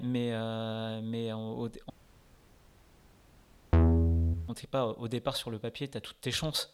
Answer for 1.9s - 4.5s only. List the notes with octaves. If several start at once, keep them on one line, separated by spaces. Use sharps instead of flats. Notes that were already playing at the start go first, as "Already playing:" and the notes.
E2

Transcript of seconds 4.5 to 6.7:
pas, au départ, sur le papier, tu as toutes tes chances.